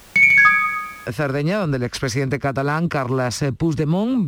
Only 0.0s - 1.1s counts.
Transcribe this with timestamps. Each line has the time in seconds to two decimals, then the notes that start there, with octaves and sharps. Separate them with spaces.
0.16 C#7
0.23 D7
0.30 C#7
0.38 G#6
0.45 D#6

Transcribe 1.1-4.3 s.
Cerdeña, donde el expresidente catalán Carles Puigdemont